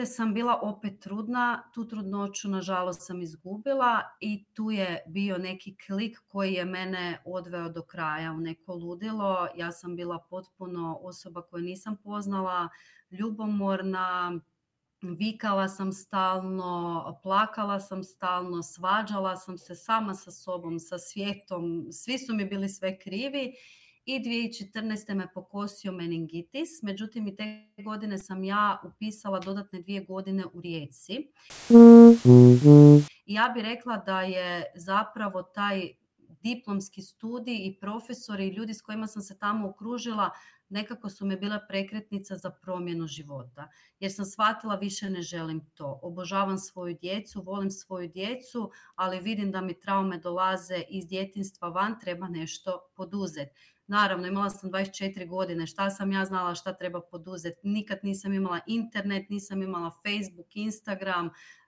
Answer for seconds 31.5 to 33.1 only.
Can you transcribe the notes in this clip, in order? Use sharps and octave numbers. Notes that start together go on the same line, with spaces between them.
A#3
B2
D3